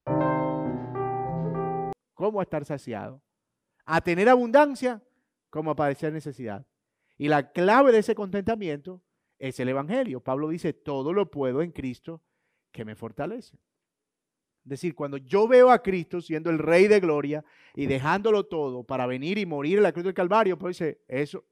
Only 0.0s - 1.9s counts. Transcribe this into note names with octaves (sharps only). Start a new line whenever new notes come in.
C3 D#3 D5
C5
B2
G4
C3 E3
G#4
G4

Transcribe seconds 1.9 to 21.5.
como a estar saciado a tener abundancia como a padecer necesidad. Y la clave de ese contentamiento es el Evangelio. Pablo dice, todo lo puedo en Cristo que me fortalece. Es decir, cuando yo veo a Cristo siendo el Rey de Gloria y dejándolo todo para venir y morir en la cruz del Calvario, pues dice, eso,